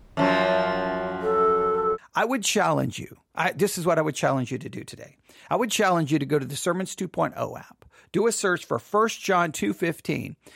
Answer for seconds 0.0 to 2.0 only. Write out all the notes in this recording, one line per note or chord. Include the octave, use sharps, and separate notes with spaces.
F#2 F3 F#3
A4